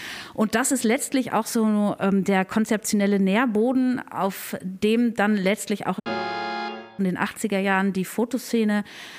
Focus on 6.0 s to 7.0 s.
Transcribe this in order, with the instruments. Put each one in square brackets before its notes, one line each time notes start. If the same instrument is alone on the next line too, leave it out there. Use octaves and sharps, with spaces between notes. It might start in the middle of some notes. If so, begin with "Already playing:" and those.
[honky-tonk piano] A2 F#3 [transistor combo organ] F4 G#4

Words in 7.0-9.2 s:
in den 80er Jahren die Fotoszene Szene